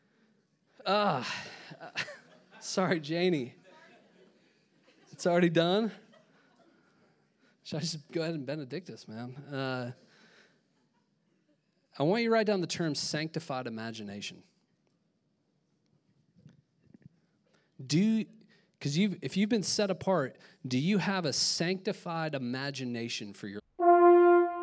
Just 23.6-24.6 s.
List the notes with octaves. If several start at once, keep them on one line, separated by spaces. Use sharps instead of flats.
F4